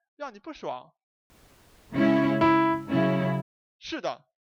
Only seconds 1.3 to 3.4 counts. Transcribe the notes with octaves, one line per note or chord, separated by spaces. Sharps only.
C#3 G#3 C#4 E4
E4
C#3 F#3 C#4 E4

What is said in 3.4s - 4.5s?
是的，